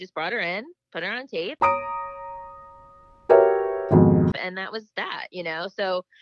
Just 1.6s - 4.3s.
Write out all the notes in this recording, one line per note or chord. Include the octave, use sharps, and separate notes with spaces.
C#5 A#5 D#6 D7
F#4 G4 A#4 B4 C#5 E5
F2 G#2 B2 D#3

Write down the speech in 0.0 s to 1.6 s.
just brought her in, put her on tape,